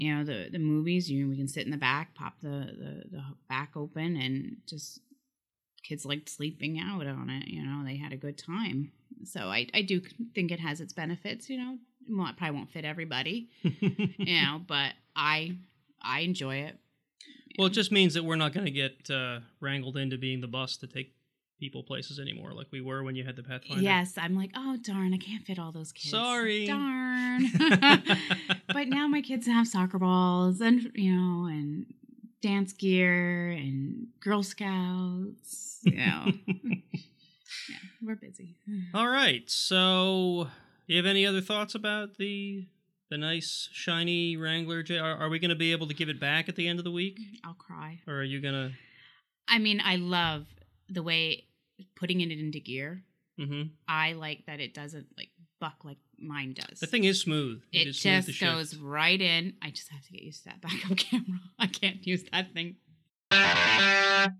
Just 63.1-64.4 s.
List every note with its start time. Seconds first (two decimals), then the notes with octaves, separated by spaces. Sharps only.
63.32 G3
63.44 F2
63.55 F2
63.67 A2
63.79 G3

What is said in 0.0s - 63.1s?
You know the the movies. You we can sit in the back, pop the the, the back open, and just kids liked sleeping out on it. You know they had a good time. So I I do think it has its benefits. You know, well, it probably won't fit everybody. You know, but I I enjoy it. Well, it just means that we're not going to get uh, wrangled into being the bus to take people places anymore, like we were when you had the Pathfinder. Yes, I'm like, oh darn, I can't fit all those kids. Sorry. darn. but now my kids have soccer balls and you know and dance gear and Girl Scouts. You know, yeah, we're busy. All right. So, you have any other thoughts about the the nice shiny Wrangler? J- Are, are we going to be able to give it back at the end of the week, I'll cry. or are you going to? I mean, I love the way putting it into gear. to? hmm I like that it doesn't like buck like mine does. The thing is smooth. it is smooth to just shift. goes right in. I just have to get used to that backup camera. I can't use that thing